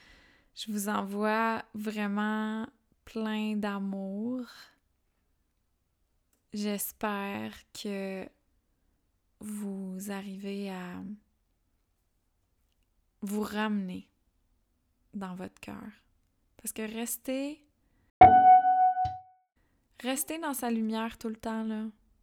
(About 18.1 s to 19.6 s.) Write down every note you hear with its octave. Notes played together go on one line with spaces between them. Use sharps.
F#5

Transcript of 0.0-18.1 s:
Je vous envoie vraiment plein d'amour, J'espère que vous arrivez à vous ramener dans votre cœur. Parce que rester,